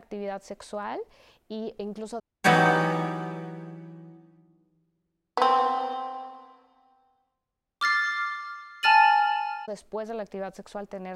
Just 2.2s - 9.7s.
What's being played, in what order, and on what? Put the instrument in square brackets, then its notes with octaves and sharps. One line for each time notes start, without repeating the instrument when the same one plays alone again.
[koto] E3 F#3 B3 D#4 G4 C#5
[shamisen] B3 C4
[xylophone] D6 F6 A6 C7
G#5 A5 F6 A6 D#7 F#7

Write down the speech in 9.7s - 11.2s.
después de la actividad sexual tener